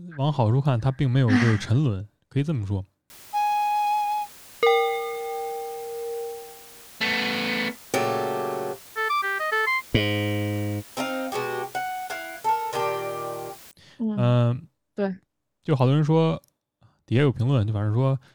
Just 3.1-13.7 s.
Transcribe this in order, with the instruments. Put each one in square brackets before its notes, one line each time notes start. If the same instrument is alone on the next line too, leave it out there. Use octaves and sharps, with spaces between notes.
[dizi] G#5
[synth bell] A#4 G5
[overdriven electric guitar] A3 B3
[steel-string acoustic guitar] A#2 C#3 F#3 A3 G4 A4
[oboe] A4
D6
G4
D#5
A4
C6
[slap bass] G#2
[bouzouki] C4 D#4 G#4 F5
B2 G#3 F#4 G4
F#5
E4 F5 F#5
A4 A#4
A#2 D#3 D4 G4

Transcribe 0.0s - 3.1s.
往好处看，他并没有就是沉沦，可以这么说。